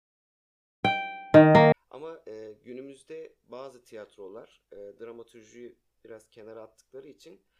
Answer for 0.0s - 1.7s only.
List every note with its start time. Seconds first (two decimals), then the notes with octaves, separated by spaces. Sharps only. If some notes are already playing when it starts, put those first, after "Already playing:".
0.85 G5
1.34 D#3
1.55 A#3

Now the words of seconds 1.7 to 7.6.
Ama e, günümüzde bazı tiyatrolar e, dramaturjiyi biraz kenara attıkları için